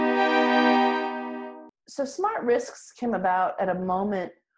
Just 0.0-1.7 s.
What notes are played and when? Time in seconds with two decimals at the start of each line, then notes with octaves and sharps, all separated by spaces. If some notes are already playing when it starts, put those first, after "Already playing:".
Already playing: B3 D#4 G4
0.19 G5
0.50 G5